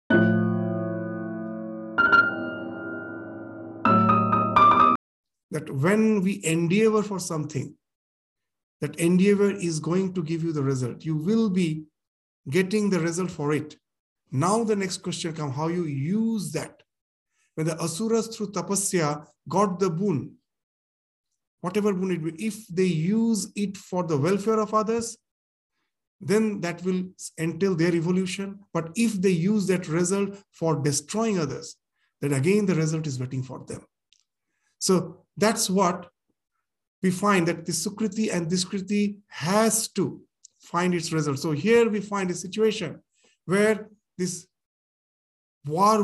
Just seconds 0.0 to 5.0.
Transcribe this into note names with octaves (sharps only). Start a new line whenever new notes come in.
A2 F3 F#6
F6
F#6
F6
A2 F#3 E6
D#6
D#6
D6
D6
D#6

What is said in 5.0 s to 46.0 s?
that when we endeavor for something, that endeavor is going to give you the result. You will be getting the result for it. Now the next question comes how you use that. When the asuras through tapasya got the boon, whatever boon it be, if they use it for the welfare of others, then that will entail their evolution. But if they use that result for destroying others, then again the result is waiting for them. So that's what we find that the Sukriti and Dushkriti has to find its result. So here we find a situation where this war